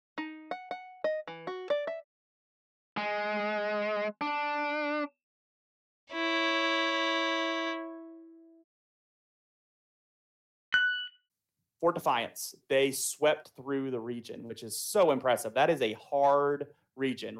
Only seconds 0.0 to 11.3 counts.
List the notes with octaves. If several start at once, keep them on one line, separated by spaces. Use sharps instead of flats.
D#4
F#5
F#5
D#5
E3
F#4
D5
E5
G#3
D4
E4 C#5
F#6